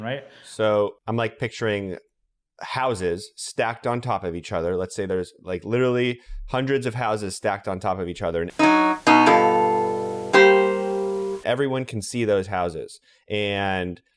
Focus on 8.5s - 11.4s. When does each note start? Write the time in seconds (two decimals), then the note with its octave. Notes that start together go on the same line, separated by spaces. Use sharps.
8.59 F#3 D#4
9.07 B2 D#4
9.26 G2 B2 F4 A4
10.33 G3 A#3 G4 C5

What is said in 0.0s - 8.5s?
right? So I'm like picturing houses stacked on top of each other. Let's say there's like literally hundreds of houses stacked on top of each other, and